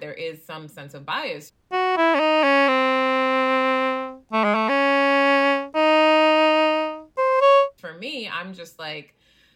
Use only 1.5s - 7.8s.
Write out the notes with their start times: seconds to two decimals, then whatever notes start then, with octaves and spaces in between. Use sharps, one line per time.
1.72 F#4
1.97 E4
2.15 C#4
2.19 D#4
2.43 C#4
2.68 C4
4.32 A3
4.44 G#3
4.54 A3
4.69 C#4
5.75 D#4
7.17 C5
7.41 C#5